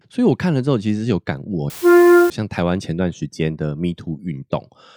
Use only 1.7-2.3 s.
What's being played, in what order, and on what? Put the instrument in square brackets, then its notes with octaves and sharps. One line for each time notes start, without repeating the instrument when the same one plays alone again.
[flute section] F4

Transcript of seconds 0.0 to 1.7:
所以我看了之后，其实有感悟哦。